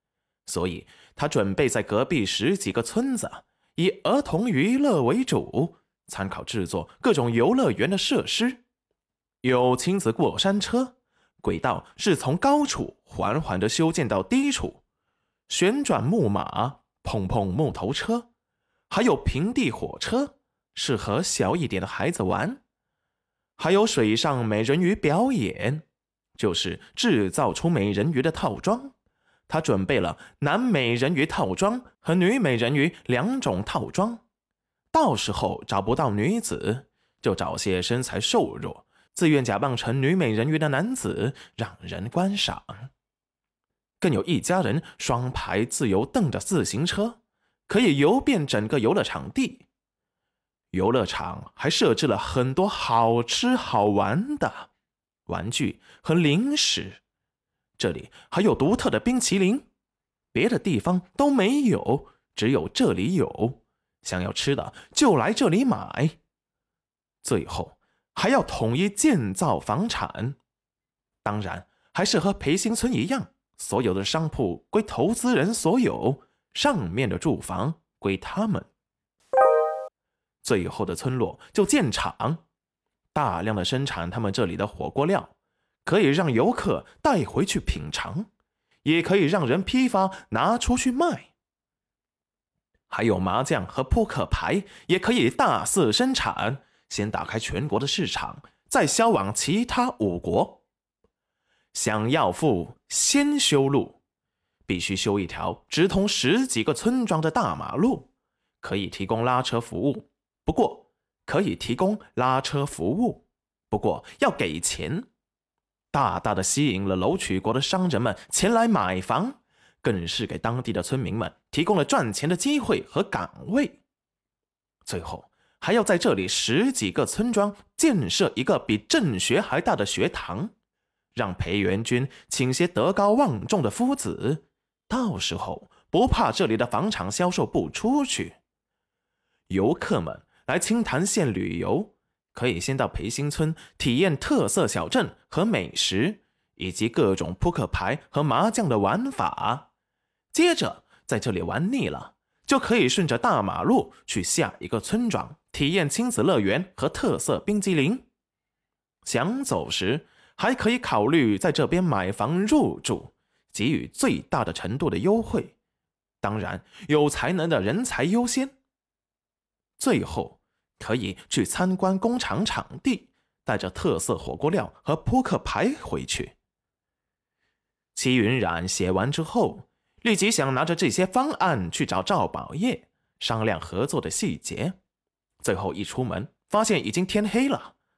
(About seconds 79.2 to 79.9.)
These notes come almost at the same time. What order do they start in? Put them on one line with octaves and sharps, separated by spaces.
C5 G5 D#5 A#4